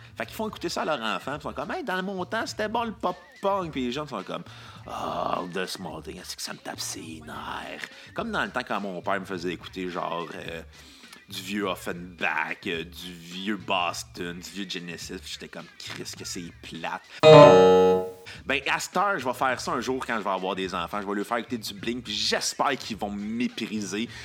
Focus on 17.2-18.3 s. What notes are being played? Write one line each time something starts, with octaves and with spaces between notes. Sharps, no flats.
D#3
D3
F#2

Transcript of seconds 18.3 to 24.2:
Ben, à Star, je vais faire ça un jour quand je vais avoir des enfants. Je vais leur faire écouter du Blink, puis j'espère qu'ils vont mépriser